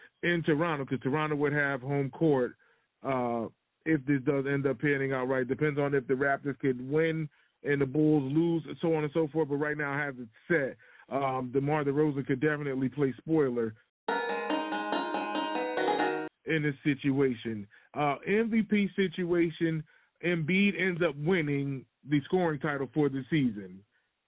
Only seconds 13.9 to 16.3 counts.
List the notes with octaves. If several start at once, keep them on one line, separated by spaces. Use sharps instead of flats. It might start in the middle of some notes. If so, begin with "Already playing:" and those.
B3 A#4
G#3
D#4
G#3
D#4 F4
G#3
D#4
B3
D#3 F#4
G#4
D#3 F#4